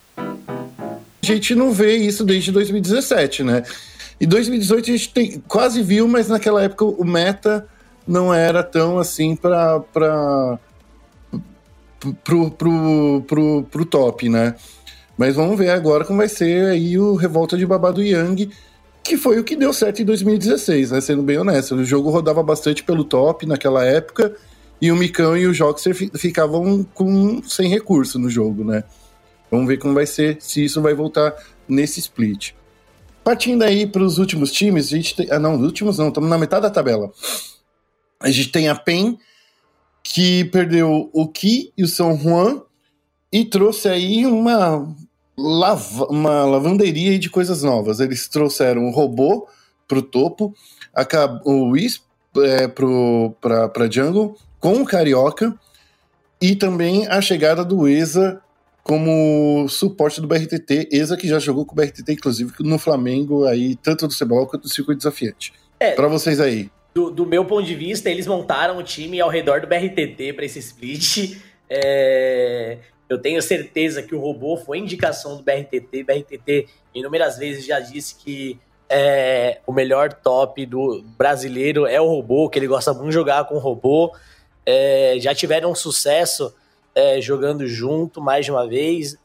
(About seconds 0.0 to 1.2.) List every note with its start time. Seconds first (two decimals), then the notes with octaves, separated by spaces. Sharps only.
0.17 D#3 G3 B3 E4
0.48 C3 E3 G#3 B3
0.79 A2 E3 G#3 C#4 F4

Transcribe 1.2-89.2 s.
gente não vê isso desde 2017, né? E 2018 a gente tem, quase viu, mas naquela época o meta não era tão assim para para pro, pro, pro, pro top, né? Mas vamos ver agora como vai ser aí o revolta de babado Yang que foi o que deu certo em 2016, né? Sendo bem honesto. O jogo rodava bastante pelo top naquela época, e o Micão e o Joxer ficavam com, sem recurso no jogo, né? Vamos ver como vai ser, se isso vai voltar nesse split. Partindo aí para os últimos times, a gente tem. Ah, não, os últimos não, estamos na metade da tabela. A gente tem a PEN, que perdeu o Ki e o São Juan, e trouxe aí uma lava, uma lavanderia de coisas novas. Eles trouxeram o robô pro topo, a, o Wisp é, pro, pra, pra Jungle com o Carioca e também a chegada do ESA como suporte do BRTT, ESA que já jogou com o BRTT, inclusive no Flamengo, aí, tanto do Cebola quanto do Circuito Desafiante. É, para vocês aí. Do, do, meu ponto de vista, eles montaram o time ao redor do BRTT para esse split. É, eu tenho certeza que o robô foi indicação do BRTT. BRTT inúmeras vezes já disse que é, o melhor top do brasileiro é o robô, que ele gosta muito de jogar com o robô. É, já tiveram sucesso é, jogando junto mais de uma vez,